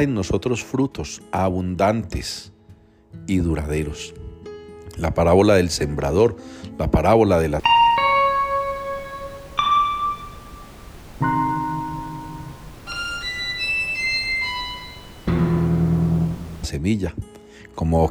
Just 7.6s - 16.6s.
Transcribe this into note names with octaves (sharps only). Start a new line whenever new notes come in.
A#5
C#5
D6
C3 D#3 A#5 C6 F#6
F6
B6
E7
C7
B5
E2 B2 F3